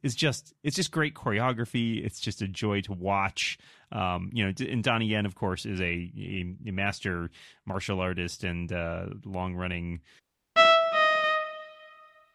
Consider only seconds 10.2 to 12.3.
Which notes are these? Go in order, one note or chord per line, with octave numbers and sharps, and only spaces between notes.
E5
D#5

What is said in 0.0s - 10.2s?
is just it's just great choreography. It's just a joy to watch. Um, you know, and Donnie Yen, of course, is a, a, a master martial artist and uh, long running